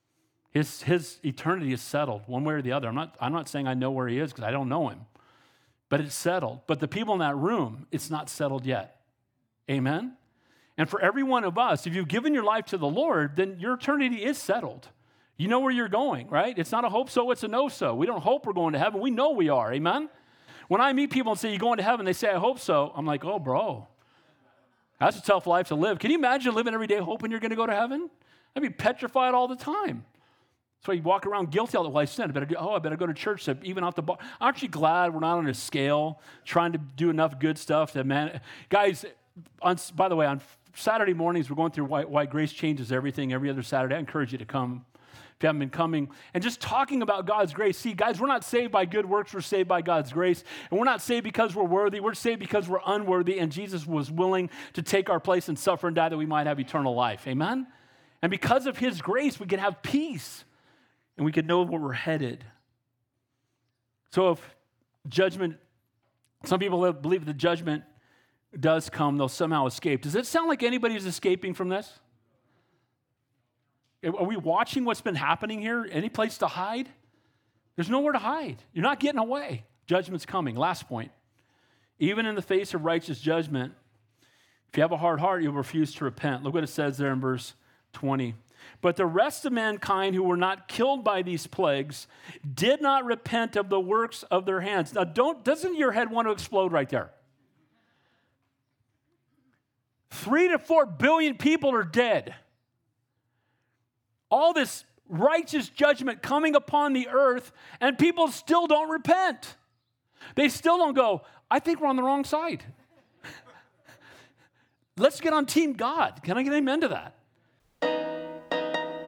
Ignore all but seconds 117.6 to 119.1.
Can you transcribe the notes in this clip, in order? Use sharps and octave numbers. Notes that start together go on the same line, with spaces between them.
E3 B3 D#4 A#5
E3 B3 D#4 A#5
A#5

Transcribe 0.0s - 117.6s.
His, his eternity is settled one way or the other. I'm not, I'm not saying I know where he is because I don't know him, but it's settled. But the people in that room, it's not settled yet. Amen? And for every one of us, if you've given your life to the Lord, then your eternity is settled. You know where you're going, right? It's not a hope so, it's a no so. We don't hope we're going to heaven. We know we are. Amen? When I meet people and say, You're going to heaven, they say, I hope so. I'm like, Oh, bro, that's a tough life to live. Can you imagine living every day hoping you're going to go to heaven? I'd be petrified all the time. So you walk around guilty all the well, I sin. I better do, oh, I better go to church to even off the bar. I'm actually glad we're not on a scale trying to do enough good stuff to man. Guys, on, by the way, on Saturday mornings, we're going through why, why grace changes everything every other Saturday. I encourage you to come if you haven't been coming, and just talking about God's grace. See, guys, we're not saved by good works, we're saved by God's grace. And we're not saved because we're worthy, we're saved because we're unworthy, and Jesus was willing to take our place and suffer and die that we might have eternal life. Amen? And because of his grace, we can have peace and we can know where we're headed. So if judgment, some people believe the judgment does come, they'll somehow escape. Does it sound like anybody's escaping from this? Are we watching what's been happening here? Any place to hide? There's nowhere to hide. You're not getting away. Judgment's coming. Last point. Even in the face of righteous judgment, if you have a hard heart, you'll refuse to repent. Look what it says there in verse 20. But the rest of mankind who were not killed by these plagues did not repent of the works of their hands. Now, don't, doesn't your head want to explode right there? Three to four billion people are dead. All this righteous judgment coming upon the earth, and people still don't repent. They still don't go, I think we're on the wrong side. Let's get on Team God. Can I get amen to that?